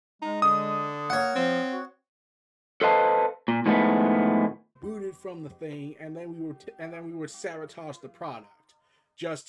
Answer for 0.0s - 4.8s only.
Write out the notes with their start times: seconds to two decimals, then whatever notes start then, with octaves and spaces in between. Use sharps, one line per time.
0.22 G#3 D#4
0.42 D3 D#6
1.10 A#3 C#5 F#5
1.36 F3 C4
1.72 F#4
2.81 A4 B4 C5 D#5 F5 A5
3.48 A#2
3.66 A2 D#3 F3 G#3 A3 B3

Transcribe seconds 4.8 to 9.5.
booted from the thing, and then we would t- and then we would sabotage the product just